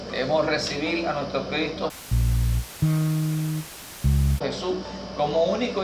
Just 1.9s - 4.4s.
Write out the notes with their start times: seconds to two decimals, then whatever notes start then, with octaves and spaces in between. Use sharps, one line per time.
2.11 A#1
2.82 D#3
4.04 C#2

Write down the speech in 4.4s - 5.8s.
Jesús como único